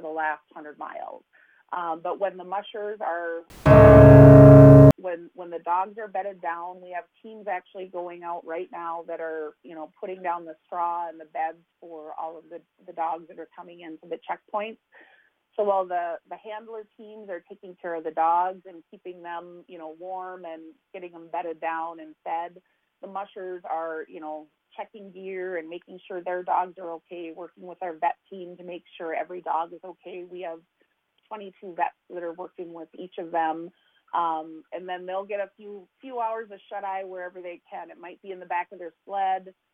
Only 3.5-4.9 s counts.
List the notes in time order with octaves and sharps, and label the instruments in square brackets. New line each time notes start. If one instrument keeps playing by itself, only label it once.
[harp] C#2 A2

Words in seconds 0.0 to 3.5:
the last 100 miles. Um, but when the mushers are